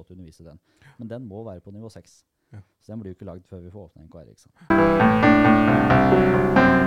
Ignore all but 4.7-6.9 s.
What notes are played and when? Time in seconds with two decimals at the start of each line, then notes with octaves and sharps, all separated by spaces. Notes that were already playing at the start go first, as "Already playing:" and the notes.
Already playing: G2 E4
4.78 E3
5.00 A2
5.23 A2 D4
5.44 A2
5.68 C2
5.90 C2
6.12 F#3
6.34 C2
6.56 F#2 C4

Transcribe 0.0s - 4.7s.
lov til å undervise den. Men den må være på nivå 6. Ja. Så den blir jo ikke lagd før vi får åpne NKR. ikke sant?